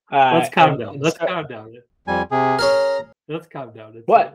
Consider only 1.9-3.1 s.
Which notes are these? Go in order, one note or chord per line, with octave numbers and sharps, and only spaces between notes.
F2 G3 G#5
C3 G#4
C#4 G#4 A#4 A#5